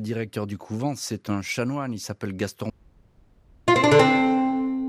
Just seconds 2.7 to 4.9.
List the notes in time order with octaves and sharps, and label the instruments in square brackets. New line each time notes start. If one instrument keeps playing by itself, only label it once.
[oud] F4
C4
D4
D3
C4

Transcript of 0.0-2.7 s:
directeur du couvent. C'est un chanoine. Il s'appelle Gaston